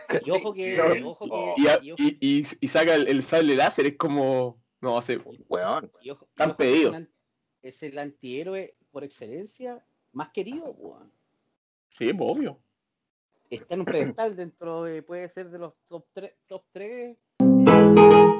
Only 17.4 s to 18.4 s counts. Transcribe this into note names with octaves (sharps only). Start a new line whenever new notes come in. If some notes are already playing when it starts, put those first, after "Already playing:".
Already playing: B2 G3 C4
G#2 E3 G#3 A4 B4
G#4 A#4
G#4 A#4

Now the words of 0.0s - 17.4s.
Y ojo que, ojo Oh. que, Y, a- y ojo- y, y- y saca el, el sable láser, es como. No sé. Weón. ojo- Están es pedidos. el Es el antihéroe por excelencia más querido, weón. Sí, pues, obvio. Está en un pedestal dentro de, puede ser de los top 3, top 3